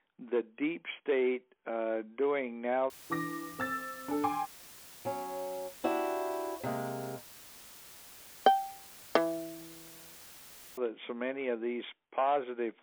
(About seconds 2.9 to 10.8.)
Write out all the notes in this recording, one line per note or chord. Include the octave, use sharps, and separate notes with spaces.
E3 D4 D6 A#6
C4 E6 A6
D4 A4
G5 G#5 C6 D6
F#3 C#4
D4 E4 F#4 G4
C3 G#3 A#3
G5
E3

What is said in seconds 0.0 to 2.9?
the deep state uh, doing now